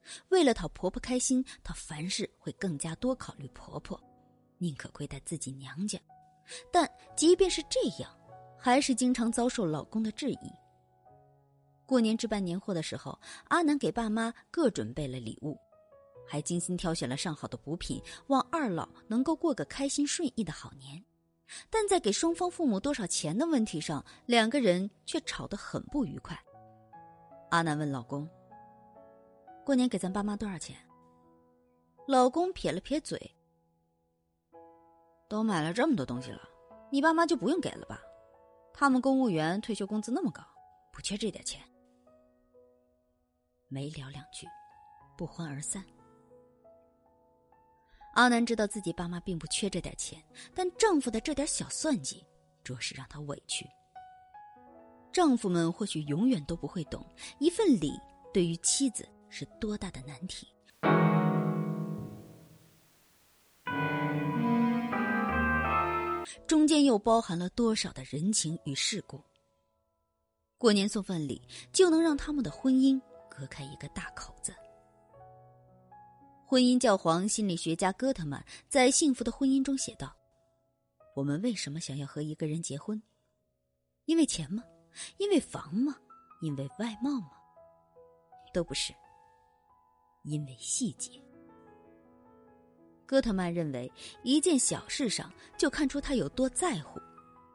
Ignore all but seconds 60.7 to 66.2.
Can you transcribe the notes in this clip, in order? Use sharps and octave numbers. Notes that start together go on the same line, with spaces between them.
D#3 E3 G#3 C#4 D#4 F#4
F#2 D3 D#3 B4
A#3 B3
G#3 A#3 C4 G4
D#2 G4 C5
D#4 F4 A4 E5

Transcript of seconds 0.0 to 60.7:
为了讨婆婆开心，她凡事会更加多考虑婆婆，宁可亏待自己娘家。但即便是这样，还是经常遭受老公的质疑。过年置办年货的时候，阿南给爸妈各准备了礼物，还精心挑选了上好的补品，望二老能够过个开心顺意的好年。但在给双方父母多少钱的问题上，两个人却吵得很不愉快。阿南问老公：“过年给咱爸妈多少钱？”老公撇了撇嘴。都买了这么多东西了，你爸妈就不用给了吧？他们公务员退休工资那么高，不缺这点钱。没聊两句，不欢而散。阿南知道自己爸妈并不缺这点钱，但丈夫的这点小算计，着实让他委屈。丈夫们或许永远都不会懂，一份礼对于妻子是多大的难题，